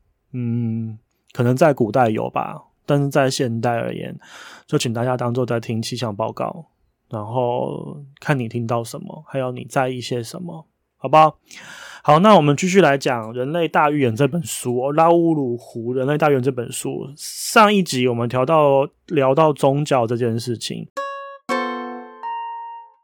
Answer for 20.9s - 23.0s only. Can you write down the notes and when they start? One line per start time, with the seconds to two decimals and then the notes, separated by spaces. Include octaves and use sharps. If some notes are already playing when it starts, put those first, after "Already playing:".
20.97 C#5
21.49 B3 F4 A4 C5 C#6
22.23 A#5